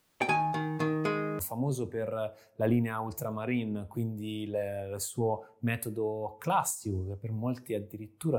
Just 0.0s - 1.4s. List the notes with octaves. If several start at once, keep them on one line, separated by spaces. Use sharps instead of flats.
G5
D#3 G#5
D#3
D#3
G#3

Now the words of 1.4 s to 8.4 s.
famoso per la linea Ultramarine, quindi il, il suo metodo classico che per molti addirittura